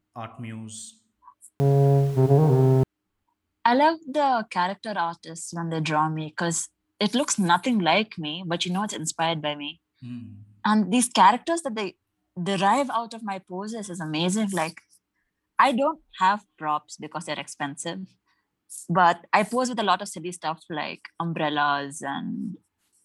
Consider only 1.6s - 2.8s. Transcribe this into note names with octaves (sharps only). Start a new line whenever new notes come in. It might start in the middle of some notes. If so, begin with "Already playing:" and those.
Already playing: C#3
C3
C#3
D#3
C3